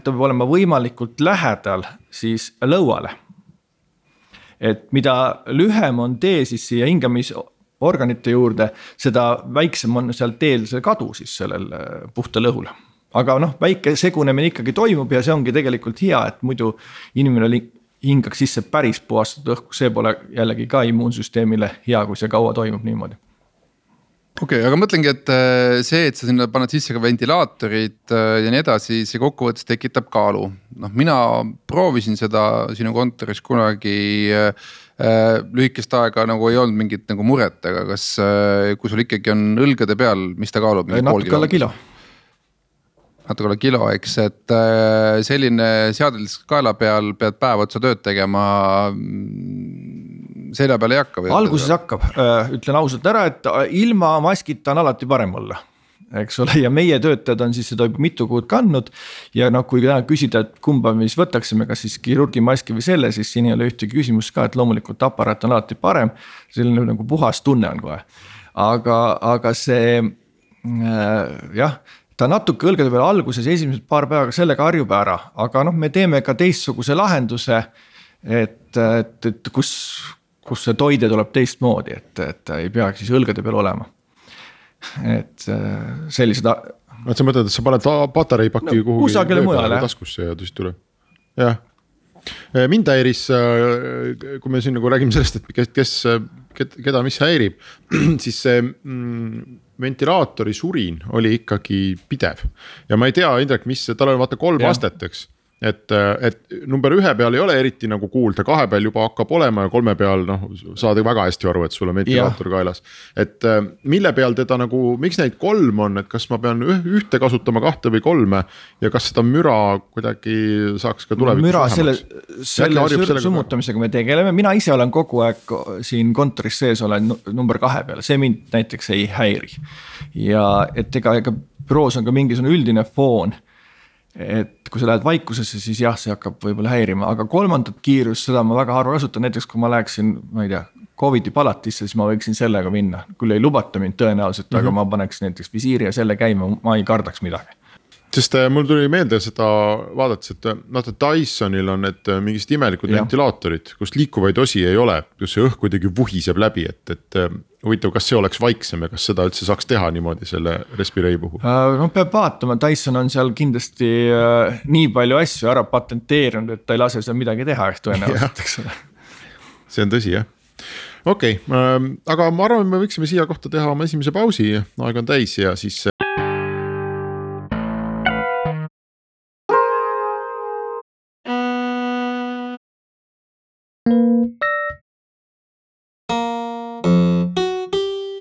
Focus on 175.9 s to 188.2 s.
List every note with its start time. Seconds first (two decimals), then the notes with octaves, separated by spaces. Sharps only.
176.01 G4 G#5
176.17 G2 D3
177.51 A1 A3
178.06 B4 F5 F#5
178.45 D#3
179.49 G#4 A#4 C5
181.27 B3
183.86 A#3 B4
184.41 D5 E6 A#6
186.10 A#3
186.84 F2
187.37 F#4
187.73 G4